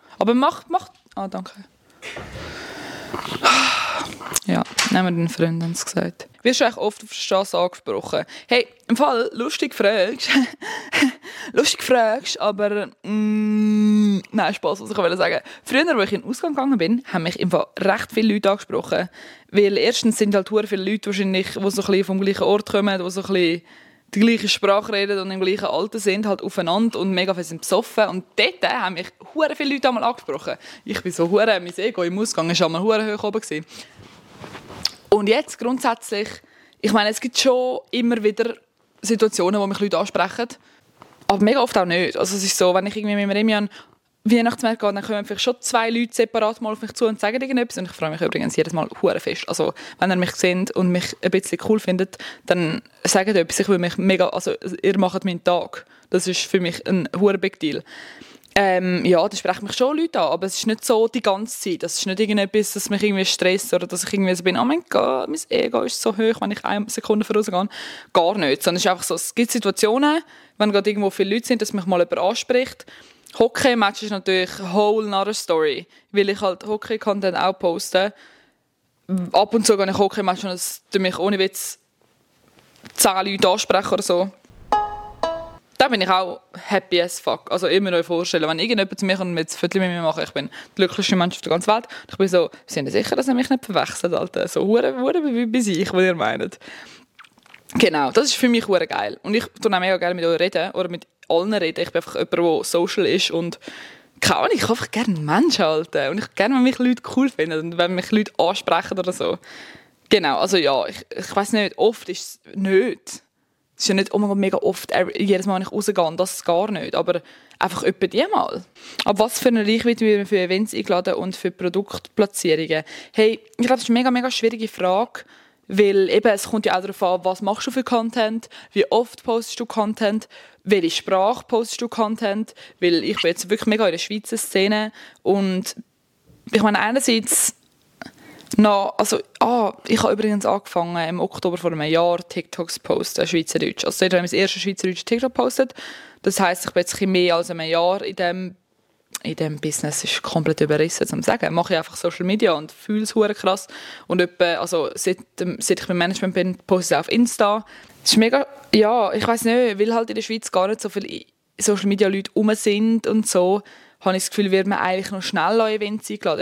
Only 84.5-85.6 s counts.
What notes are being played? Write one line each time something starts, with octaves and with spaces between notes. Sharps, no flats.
G#4
E4